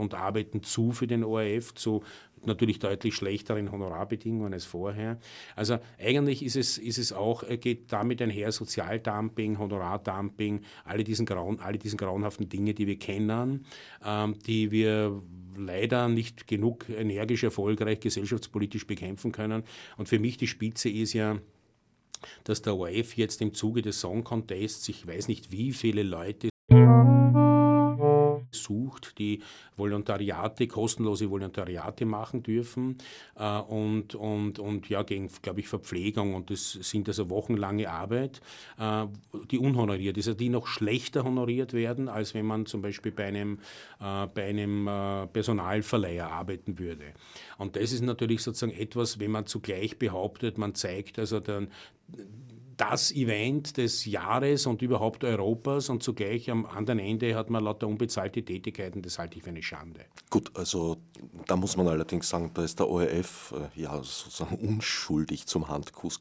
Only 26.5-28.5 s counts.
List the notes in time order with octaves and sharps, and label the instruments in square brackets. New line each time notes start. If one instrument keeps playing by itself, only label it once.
[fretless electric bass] B2 [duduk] A4
[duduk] A#3
C#4
D4
D3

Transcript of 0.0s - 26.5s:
und arbeiten zu für den ORF zu natürlich deutlich schlechteren Honorarbedingungen als vorher. Also eigentlich ist es, ist es auch, äh, geht damit einher Sozialdumping, Honorardumping, alle diesen, grauen, alle diesen grauenhaften Dinge, die wir kennen, ähm, die wir leider nicht genug energisch erfolgreich gesellschaftspolitisch bekämpfen können. Und für mich die Spitze ist ja, dass der ORF jetzt im Zuge des Song Contests, ich weiß nicht wie viele Leute